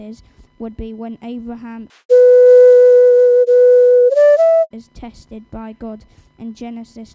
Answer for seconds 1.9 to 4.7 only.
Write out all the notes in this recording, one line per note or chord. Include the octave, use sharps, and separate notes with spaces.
B4
B4
C#5
D5
E5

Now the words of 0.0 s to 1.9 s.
is would be when Abraham